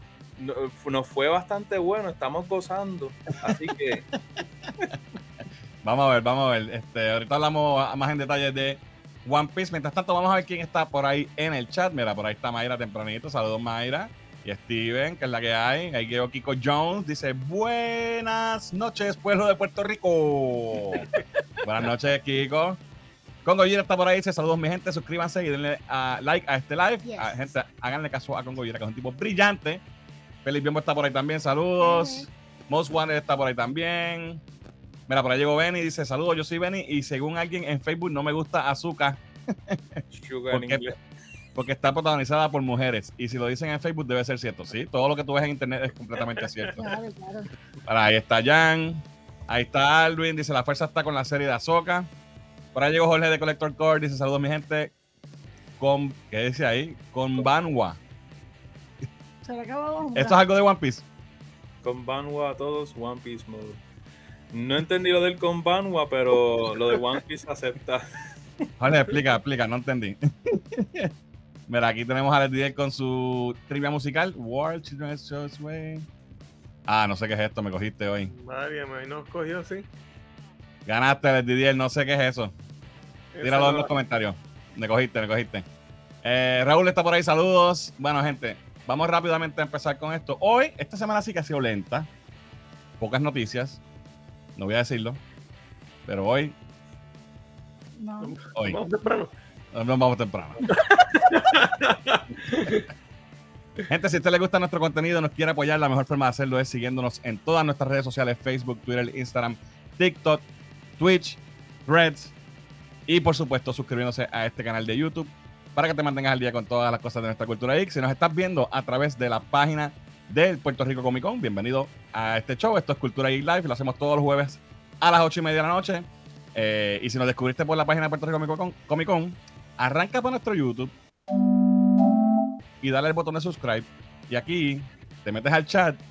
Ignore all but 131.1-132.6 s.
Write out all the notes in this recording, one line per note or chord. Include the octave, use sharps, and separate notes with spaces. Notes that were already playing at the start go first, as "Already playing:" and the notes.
G3 B3
A3 C4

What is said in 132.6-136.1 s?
y dale el botón de subscribe. Y aquí te metes al chat